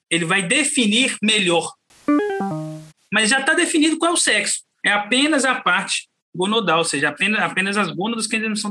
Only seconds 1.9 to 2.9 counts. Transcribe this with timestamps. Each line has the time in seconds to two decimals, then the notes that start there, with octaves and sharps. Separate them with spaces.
2.08 D4
2.19 G#4
2.30 G4
2.40 G3
2.51 D#3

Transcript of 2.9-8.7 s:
mas já está definido qual é o sexo. É apenas a parte gonodal, ou seja, apenas, apenas as gônadas que ainda não são